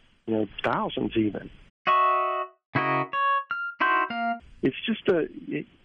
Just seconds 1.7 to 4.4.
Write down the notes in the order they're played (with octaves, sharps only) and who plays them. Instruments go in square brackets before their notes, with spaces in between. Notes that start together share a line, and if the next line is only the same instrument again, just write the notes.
[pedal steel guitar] F#4 D#5 E5 C#6
C#3 E4 F#4 A#4 D#5
C#5
F6
D#4 E4 F#4 C6 G6
A#3 F5